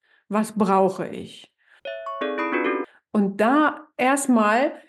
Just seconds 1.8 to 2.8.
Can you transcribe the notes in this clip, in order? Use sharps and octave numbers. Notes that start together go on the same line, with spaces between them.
C#5 E5
C#6
C4 D#4 G#4 A4 D5
E4 D5 B5 D#6 C7 D7
C4 D4 D#4 F4 F#4 B4
C#4 F#4 G4 A4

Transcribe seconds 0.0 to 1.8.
Was brauche ich?